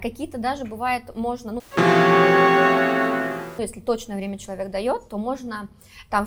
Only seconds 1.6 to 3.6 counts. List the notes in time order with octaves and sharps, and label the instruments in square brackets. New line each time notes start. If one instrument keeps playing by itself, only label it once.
[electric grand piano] B2 E3 F3 [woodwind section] A3 C4 F#4 [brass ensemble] G4 [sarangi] C#5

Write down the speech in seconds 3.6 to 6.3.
если точное время человек дает, то можно там